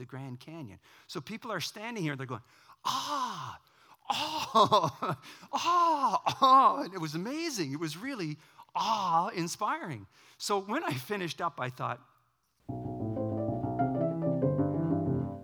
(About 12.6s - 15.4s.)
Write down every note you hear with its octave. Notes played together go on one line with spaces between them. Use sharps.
B1
B1
A2
A2 C5
A2
D5
B1
B1
C3 F5
E3 D5
E5
E3
C3 D5
G1 C5
G2
E3
G2
F1